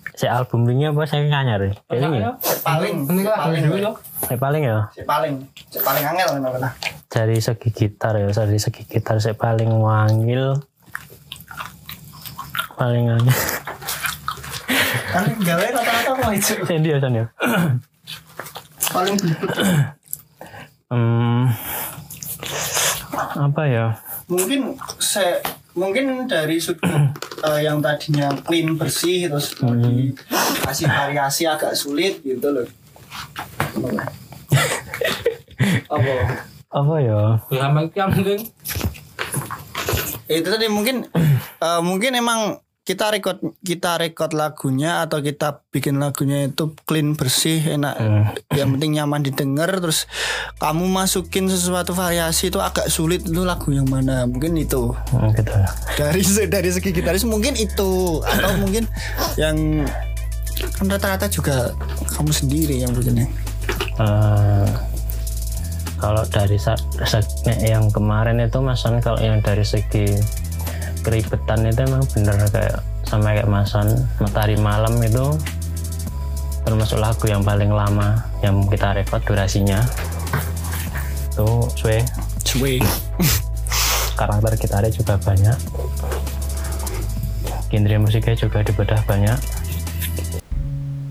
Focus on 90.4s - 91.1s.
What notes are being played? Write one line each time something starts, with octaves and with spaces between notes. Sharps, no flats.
C#3